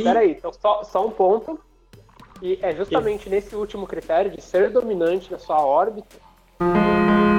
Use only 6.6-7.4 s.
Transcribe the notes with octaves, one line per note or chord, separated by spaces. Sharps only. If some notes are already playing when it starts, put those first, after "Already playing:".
Already playing: F3
G#3
G#3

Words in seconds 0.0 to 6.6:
espera aí. Então, só, só um ponto. E é justamente nesse último critério de ser dominante na sua órbita